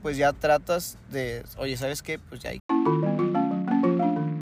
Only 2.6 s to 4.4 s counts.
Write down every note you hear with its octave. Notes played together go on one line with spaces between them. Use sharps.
A#3 C#4 E4
D#3 F4
G3 B3
F#3 F4
A3 C#4
F#3
A#3 C#4
F3 F4
A3 D4
D#3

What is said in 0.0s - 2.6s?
pues ya tratas de, oye, ¿sabes qué? Pues ya hay